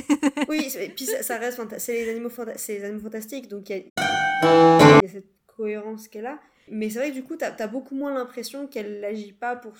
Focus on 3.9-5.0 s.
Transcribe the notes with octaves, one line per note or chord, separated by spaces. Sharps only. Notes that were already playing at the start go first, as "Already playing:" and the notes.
F#5 G5
E3 E4
D3 A3 C4 D4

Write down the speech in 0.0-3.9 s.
oui et puis ça, reste c'est les animaux c'est les animaux fantastiques donc il y,